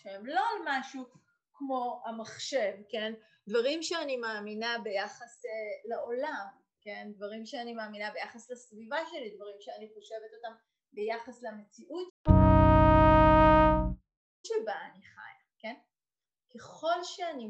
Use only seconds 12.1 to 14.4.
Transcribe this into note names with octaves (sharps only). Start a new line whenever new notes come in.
F#1 B1 F#2 D#4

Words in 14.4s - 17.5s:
שבה אני חיה, כן, ככל שאני